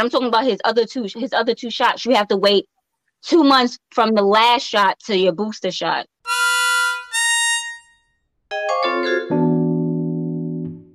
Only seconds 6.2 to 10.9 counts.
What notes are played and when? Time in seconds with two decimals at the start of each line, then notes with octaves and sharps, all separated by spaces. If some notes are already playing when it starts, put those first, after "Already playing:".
6.27 B4 F6
7.13 A#5
8.51 G#4 D#5 G5
8.69 C5 F5 G#5 C#6 D6
8.83 C4 F4 A4 C#5
9.03 F4 F#4 G#4 A4 C5
9.30 E3 B3 D4 F#4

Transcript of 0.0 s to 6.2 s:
I'm talking about his other two. His other two shots. You have to wait two months from the last shot to your booster shot.